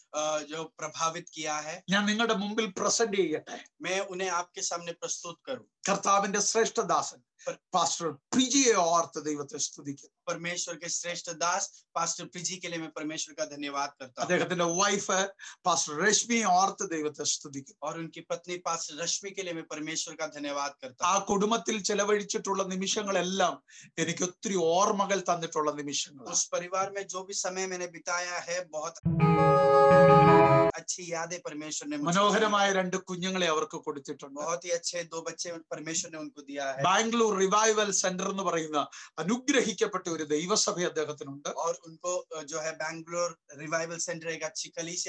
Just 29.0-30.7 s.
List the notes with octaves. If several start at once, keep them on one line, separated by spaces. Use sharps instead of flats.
E3
D#3 G#4
C#5
G#4
C#5
E3 G#4
D#3 G#4
D#3
C#3 E4
E4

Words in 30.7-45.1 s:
अच्छी यादें परमेश्वर ने मुझे दी മനോഹരമായ हैं। രണ്ട് കുഞ്ഞുങ്ങളെ അവർക്ക് കൊടുത്തിട്ടുണ്ട് बहुत ही अच्छे दो बच्चे परमेश्वर ने उनको दिया है ബാംഗ്ലൂർ റിവൈവൽ സെന്റർ എന്ന് പറയുന്ന അനുഗ്രഹിക്കപ്പെട്ട ഒരു ദൈവസഭ അദ്ദേഹത്തിനുണ്ട്. ബാംഗ്ലൂർ റിവൈവൽ സെന്റർ